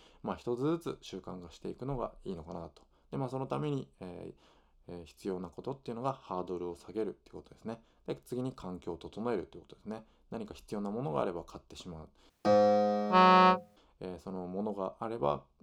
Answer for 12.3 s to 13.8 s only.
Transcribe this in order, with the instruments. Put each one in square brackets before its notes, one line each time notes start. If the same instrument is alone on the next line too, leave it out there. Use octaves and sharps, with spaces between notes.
[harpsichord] G#2
[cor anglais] F#3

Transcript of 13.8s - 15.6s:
えー、そのものがあれば